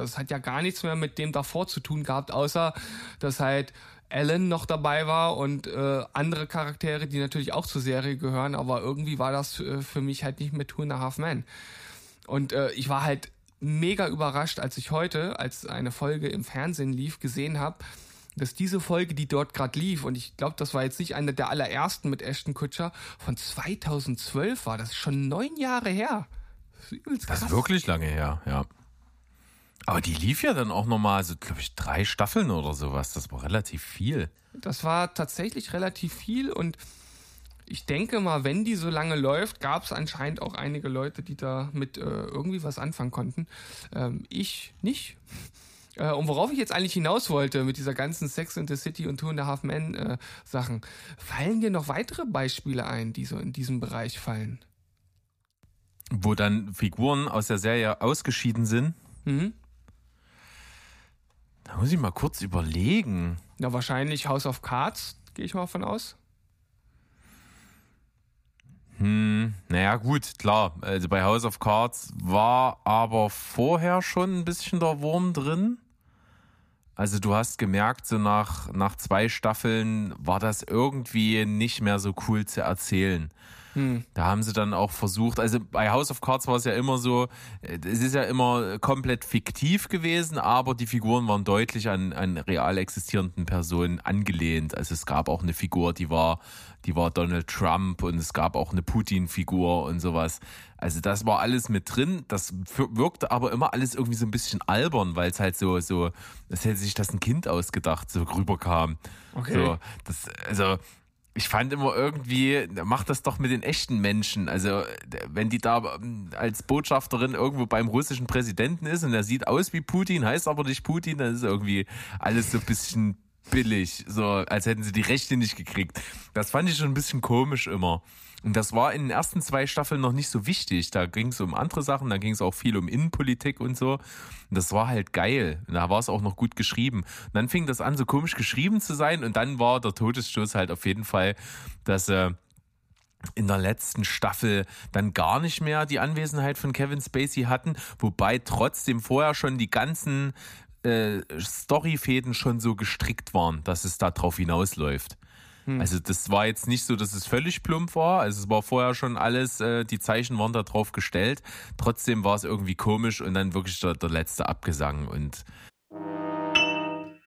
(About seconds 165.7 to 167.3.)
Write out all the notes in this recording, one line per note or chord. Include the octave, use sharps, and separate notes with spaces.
G2 E3 D#4
E7 F#7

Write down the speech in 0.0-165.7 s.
Das hat ja gar nichts mehr mit dem davor zu tun gehabt, außer dass halt Alan noch dabei war und äh, andere Charaktere, die natürlich auch zur Serie gehören, aber irgendwie war das äh, für mich halt nicht mehr Two and a Half Men. Und äh, ich war halt mega überrascht, als ich heute, als eine Folge im Fernsehen lief, gesehen habe, dass diese Folge, die dort gerade lief, und ich glaube, das war jetzt nicht eine der allerersten mit Ashton Kutscher, von 2012 war. Das ist schon neun Jahre her. Das ist. Das ist wirklich lange her, ja. Aber die lief ja dann auch nochmal, so glaube ich, drei Staffeln oder sowas. Das war relativ viel. Das war tatsächlich relativ viel und ich denke mal, wenn die so lange läuft, gab es anscheinend auch einige Leute, die da mit äh, irgendwie was anfangen konnten. Ähm, ich nicht. Äh, und worauf ich jetzt eigentlich hinaus wollte mit dieser ganzen Sex in the City und Two and a Half Men äh, Sachen, fallen dir noch weitere Beispiele ein, die so in diesem Bereich fallen? Wo dann Figuren aus der Serie ausgeschieden sind? Mhm. Da muss ich mal kurz überlegen. Na, wahrscheinlich House of Cards, gehe ich mal von aus. Hm, naja, gut, klar. Also bei House of Cards war aber vorher schon ein bisschen der Wurm drin. Also du hast gemerkt, so nach, nach zwei Staffeln war das irgendwie nicht mehr so cool zu erzählen. Hm. Da haben sie dann auch versucht, also bei House of Cards war es ja immer so, es ist ja immer komplett fiktiv gewesen, aber die Figuren waren deutlich an, an real existierenden Personen angelehnt. Also es gab auch eine Figur, die war, die war Donald Trump und es gab auch eine Putin-Figur und sowas. Also das war alles mit drin. Das wirkte aber immer alles irgendwie so ein bisschen albern, weil es halt so, so, als hätte sich das ein Kind ausgedacht, so rüberkam. Okay. So, das, also, ich fand immer irgendwie, mach das doch mit den echten Menschen. Also, wenn die da ähm, als Botschafterin irgendwo beim russischen Präsidenten ist und er sieht aus wie Putin, heißt aber nicht Putin, dann ist irgendwie alles so ein bisschen billig, so als hätten sie die Rechte nicht gekriegt. Das fand ich schon ein bisschen komisch immer. Und das war in den ersten zwei Staffeln noch nicht so wichtig. Da ging es um andere Sachen, da ging es auch viel um Innenpolitik und so. Und das war halt geil. Und da war es auch noch gut geschrieben. Und dann fing das an, so komisch geschrieben zu sein. Und dann war der Todesstoß halt auf jeden Fall, dass äh, in der letzten Staffel dann gar nicht mehr die Anwesenheit von Kevin Spacey hatten, wobei trotzdem vorher schon die ganzen äh, Storyfäden schon so gestrickt waren, dass es da drauf hinausläuft. Hm. Also das war jetzt nicht so, dass es völlig plump war. Also es war vorher schon alles, äh, die Zeichen waren da drauf gestellt. Trotzdem war es irgendwie komisch und dann wirklich der, der letzte Abgesang und